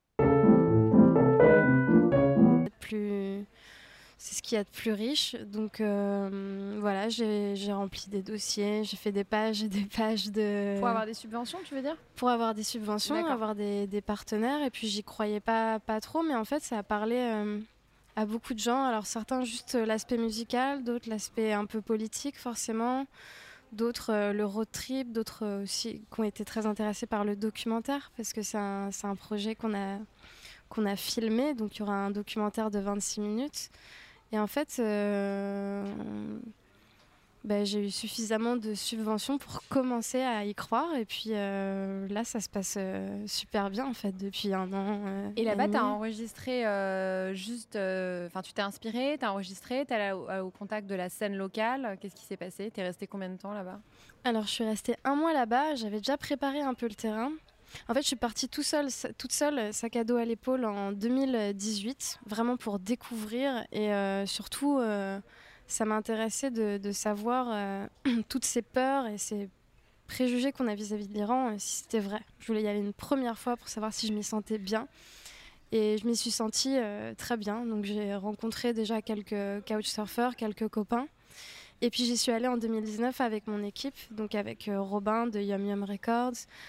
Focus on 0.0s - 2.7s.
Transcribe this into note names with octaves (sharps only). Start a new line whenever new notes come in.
C#3 A4
E3 G3 C4
A2
E3 G3 C4
C3 A4
D#3 G#3 B4
C3
F3 A#3 D4
C#3 C#5
E3 G3 B3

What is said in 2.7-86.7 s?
a de plus c'est ce qu'il y a de plus riche. Donc voilà, j'ai j'ai rempli des dossiers, j'ai fait des pages et des pages de Pour avoir des subventions, tu veux dire? Pour avoir des subventions, D'accord. avoir des, des partenaires. Et puis j'y croyais pas, pas trop, mais en fait ça a parlé à beaucoup de gens. Alors certains juste l'aspect musical, d'autres l'aspect un peu politique forcément, d'autres euh, le road trip, d'autres euh, aussi qui ont été très intéressés par le documentaire parce que c'est un, projet qu'on a, qu'on a filmé. Donc il y aura un documentaire de 26 minutes. Et en fait, ben, j'ai eu suffisamment de subventions pour commencer à y croire. Et puis euh, là, ça se passe euh, super bien en fait depuis un an. euh, Et là-bas, tu as enregistré juste. Enfin, tu t'es inspiré, tu as enregistré, tu es au, au contact de la scène locale. Qu'est-ce qui s'est passé? Tu es resté combien de temps là-bas? Alors, je suis restée un mois là-bas. J'avais déjà préparé un peu le terrain. En fait, je suis partie tout seul, toute seule, sac à dos à l'épaule, en 2018, vraiment pour découvrir et surtout, ça m'intéressait de, de savoir euh, toutes ces peurs et ces préjugés qu'on a vis-à-vis de l'Iran, euh, si c'était vrai. Je voulais y aller une première fois pour savoir si je m'y sentais bien. Et je m'y suis sentie euh, très bien. Donc j'ai rencontré déjà quelques couchsurfers, quelques copains. Et puis j'y suis allée en 2019 avec mon équipe, donc avec euh, Robin de Yum Yum Records,